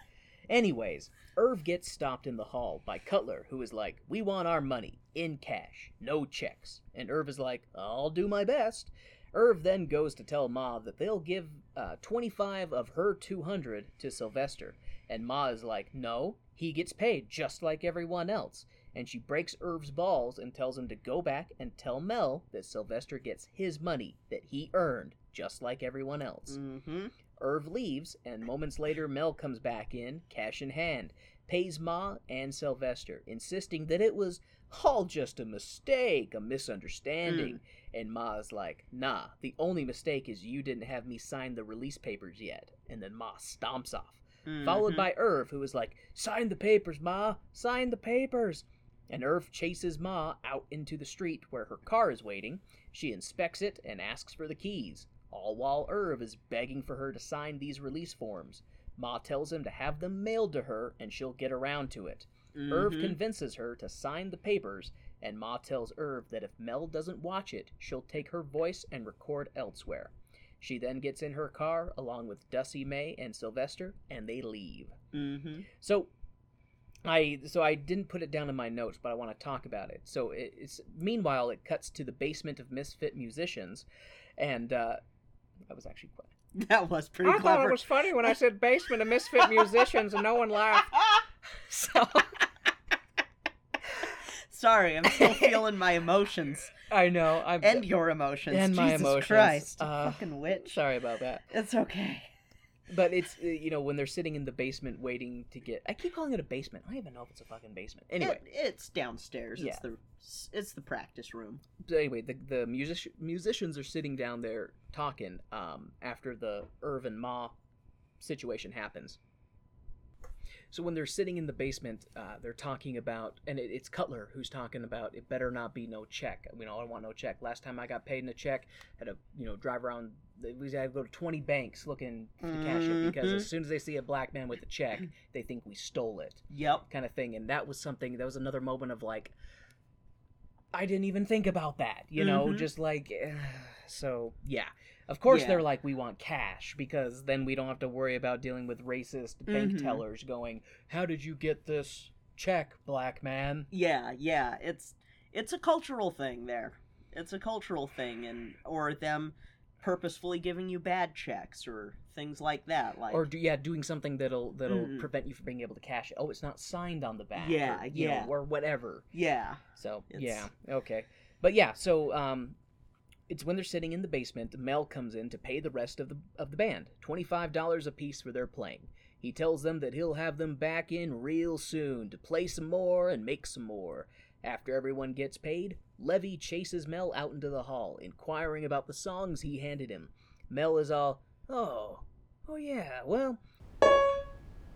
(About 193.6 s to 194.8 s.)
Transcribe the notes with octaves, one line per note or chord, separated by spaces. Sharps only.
C#5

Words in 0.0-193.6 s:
Anyways, Irv gets stopped in the hall by Cutler, who is like, We want our money in cash, no checks. And Irv is like, I'll do my best. Irv then goes to tell Ma that they'll give uh, 25 of her 200 to Sylvester. And Ma is like, No, he gets paid just like everyone else. And she breaks Irv's balls and tells him to go back and tell Mel that Sylvester gets his money that he earned just like everyone else. Mm-hmm. Irv leaves, and moments later, Mel comes back in, cash in hand, pays Ma and Sylvester, insisting that it was all just a mistake, a misunderstanding. Hmm. And Ma's like, nah, the only mistake is you didn't have me sign the release papers yet. And then Ma stomps off, hmm, followed hmm. by Irv, who is like, sign the papers, Ma, sign the papers. And Irv chases Ma out into the street where her car is waiting. She inspects it and asks for the keys, all while Irv is begging for her to sign these release forms. Ma tells him to have them mailed to her and she'll get around to it. Irv convinces her to sign the papers, and Ma tells Irv that if Mel doesn't watch it, she'll take her voice and record elsewhere. She then gets in her car along with Dussie Mae and Sylvester, and they leave. Mm-hmm. So I so I didn't put it down in my notes, but I want to talk about it. So it, it's meanwhile it cuts to the basement of misfit musicians, and uh, that was actually quite. That was pretty I clever. thought it was funny when I said basement of misfit musicians, and no one laughed. So Sorry, I'm still feeling my emotions I know I'm and your emotions. And my emotions. Christ, Uh, fucking witch. sorry about that. It's okay. But it's uh, you know when they're sitting in the basement waiting to get. I keep calling it a basement. I don't even know if it's a fucking basement. Anyway, It, it's downstairs. Yeah. It's the it's the practice room. so anyway, the the music musicians are sitting down there talking um, after the Irvin Ma situation happens. So when they're sitting in the basement, uh, they're talking about, and it, it's Cutler who's talking about it better not be no check. You know, I don't want no check. Last time I got paid in a check, had to you know drive around. We had to go to twenty banks looking to cash it because as soon as they see a black man with a check, they think we stole it Yep. kind of thing and that was something that was another moment of like I didn't even think about that, you know, Mhm. just like so yeah. Of course Yeah. they're like we want cash because then we don't have to worry about dealing with racist bank Mhm. tellers going, "How did you get this check, black man?" Yeah, yeah, it's it's a cultural thing there. It's a cultural thing, and or them purposefully giving you bad checks or things like that. Like, or do, yeah, doing something that'll that'll Mm. prevent you from being able to cash it. Oh, it's not signed on the back. Yeah, or, yeah. know, or whatever. yeah, So It's- yeah, okay, but yeah, so um, it's when they're sitting in the basement. The Mel comes in to pay the rest of the of the band twenty five dollars a piece for their playing. He tells them that he'll have them back in real soon to play some more and make some more. After everyone gets paid, Levee chases Mel out into the hall, inquiring about the songs he handed him. Mel is all, "Oh, oh yeah, well,